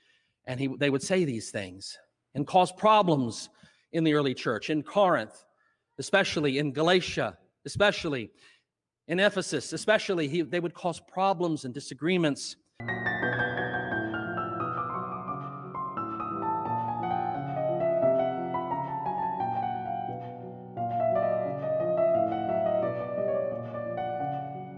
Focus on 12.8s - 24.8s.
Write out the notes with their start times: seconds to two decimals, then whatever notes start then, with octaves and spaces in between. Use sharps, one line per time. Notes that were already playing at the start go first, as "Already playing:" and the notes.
Already playing: A#2 B6
12.88 F#3 A#6
13.06 A6
13.22 B2 G6
13.33 G#6
13.39 G6
13.57 F#3 G#6
13.74 G6
13.92 A2 G6
14.14 F6
14.25 F3
14.37 E6
14.60 B2 D#6
14.77 D6
14.89 C6
14.94 F#3 C#6
15.12 D6
15.28 C#3 D6
15.63 F#3
15.75 C6
15.97 A2 E6
16.20 D#6
16.31 E3 G3
16.42 A5
16.65 A#2 A5
16.88 G#5
17.00 F3 F#5
17.11 G5
17.34 C#3 F#5
17.56 D#5
17.69 F3
17.80 E5
18.02 C3 E5
18.19 F#5
18.37 F3
18.54 B5
18.71 C#3 A#5
18.88 A5
19.05 F#3 G#5
19.18 A5
19.23 G#5
19.40 A#2 G5
19.56 G5
19.62 F#5
19.74 F#3
19.86 F5
20.08 B2
20.43 F#3
20.76 A#2 F5
20.91 F5
21.00 E5
21.11 F#3 D5
21.22 D#5
21.45 C#3
21.62 D#5
21.80 F3 D#5
21.97 E5
22.14 A2 F5
22.32 F#5
22.48 F#3 E5
22.66 D#5
22.83 B2 D5
23.00 D5
23.17 G3 D#5
23.28 C#5
23.34 D5
23.51 A#2 D5
23.74 D5
23.86 F3
23.97 F#5
24.19 C#3 F#5
24.55 F#3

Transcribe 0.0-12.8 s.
and he, they would say these things and cause problems in the early church, in Corinth, especially in Galatia, especially in Ephesus, especially. He, they would cause problems and disagreements.